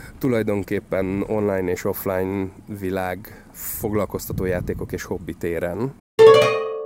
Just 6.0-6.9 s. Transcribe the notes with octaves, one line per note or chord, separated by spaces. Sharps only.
A4
C#5
D5
D#5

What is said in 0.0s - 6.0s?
tulajdonképpen online és offline világ foglalkoztató játékok és hobbi téren.